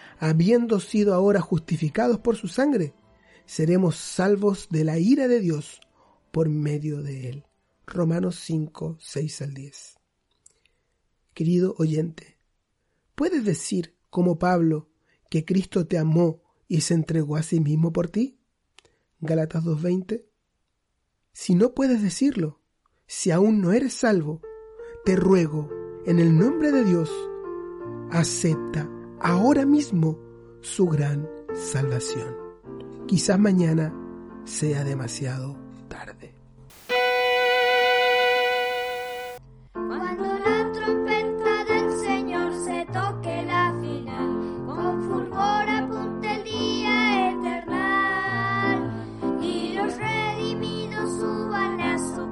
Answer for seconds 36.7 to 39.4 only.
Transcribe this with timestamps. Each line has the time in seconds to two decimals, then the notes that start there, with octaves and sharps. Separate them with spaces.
36.89 B4 F#5